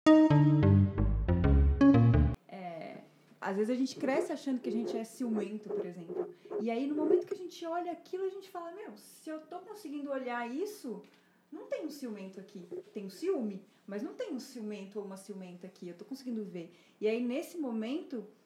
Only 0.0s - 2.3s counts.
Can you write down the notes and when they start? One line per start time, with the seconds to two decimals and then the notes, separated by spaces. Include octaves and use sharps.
0.06 D#4
0.30 D3
0.63 G2
0.98 G#1
1.29 F2
1.44 C#2
1.81 C#4
1.94 A#2
2.14 D2